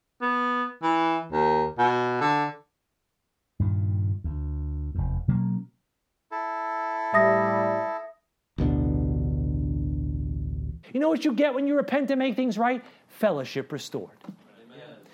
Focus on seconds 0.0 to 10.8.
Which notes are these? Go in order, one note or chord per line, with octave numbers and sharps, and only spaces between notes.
B3
E3
D#2
B2
D3
G2 A#2 D#3
D2
F1 E2
B2 F#3 A#3 C#4
E4 A4
A2 G3 E5 D#6 A#6
A1 D2 B2 D3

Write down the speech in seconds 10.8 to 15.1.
You know what you get when you repent and make things right? Fellowship restored. Amen.